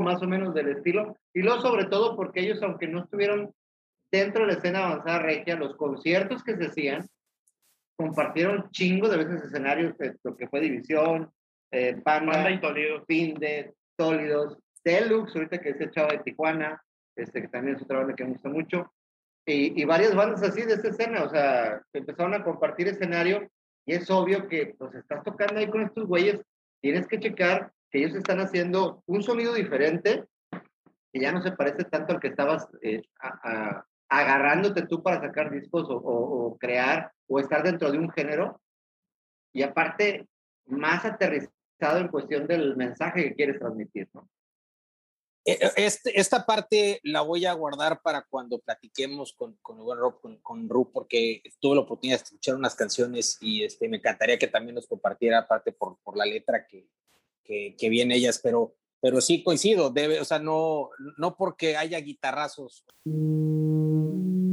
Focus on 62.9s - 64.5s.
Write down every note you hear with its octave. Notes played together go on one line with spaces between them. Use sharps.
D#3
F#3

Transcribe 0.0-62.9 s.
más o menos del estilo, y luego sobre todo porque ellos, aunque no estuvieron dentro de la escena avanzada regia, los conciertos que se hacían, compartieron chingo de veces escenarios, lo que fue División, eh, Panda, Panda y Toledo. Finde, Tólidos, Deluxe, ahorita que es el chavo de Tijuana, este, que también es otra banda que me gusta mucho, y, y varias bandas así de esa escena, o sea, empezaron a compartir escenario, y es obvio que, pues, estás tocando ahí con estos güeyes, tienes que checar que ellos están haciendo un sonido diferente, que ya no se parece tanto al que estabas eh, agarrándote tú para sacar discos o, o, o, crear o estar dentro de un género, y aparte más aterrizado en cuestión del mensaje que quieres transmitir, ¿no? Este, esta parte la voy a guardar para cuando platiquemos con, con rock, con, con Ru, porque tuve la oportunidad de escuchar unas canciones y este, me encantaría que también nos compartiera, aparte por, por la letra que, que, que viene ellas, pero, pero sí coincido, debe, o sea, no, no porque haya guitarrazos,